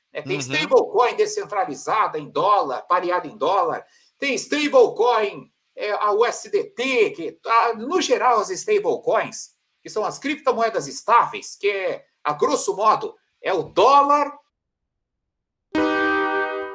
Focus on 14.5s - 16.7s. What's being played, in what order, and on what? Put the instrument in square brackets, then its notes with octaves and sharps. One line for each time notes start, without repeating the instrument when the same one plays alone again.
[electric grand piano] D#4 B4 [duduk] G4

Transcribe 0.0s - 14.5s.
É, tem uhum. stablecoin descentralizada em dólar, pareada em dólar. Tem stablecoin, é, a USDT, que, a, no geral, as stablecoins, que são as criptomoedas estáveis, que é, a grosso modo, é o dólar